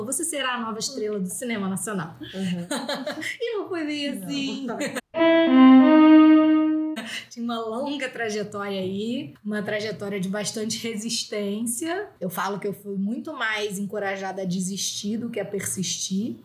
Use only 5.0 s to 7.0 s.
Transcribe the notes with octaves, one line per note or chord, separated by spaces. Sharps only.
E4
C4
D#4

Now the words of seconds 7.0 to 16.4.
Tinha uma longa trajetória aí, uma trajetória de bastante resistência. Eu falo que eu fui muito mais encorajada a desistir do que a persistir.